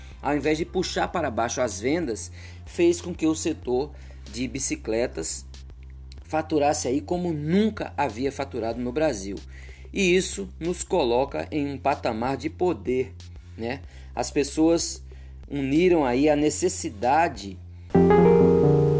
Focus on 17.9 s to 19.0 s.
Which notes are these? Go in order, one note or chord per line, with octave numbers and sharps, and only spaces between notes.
F2 G4
G#4
F3
A#4
F2
D3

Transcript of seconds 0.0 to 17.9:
ao invés de puxar para baixo as vendas, fez com que o setor de bicicletas faturasse aí como nunca havia faturado no Brasil. E isso nos coloca em um patamar de poder né? As pessoas uniram aí a necessidade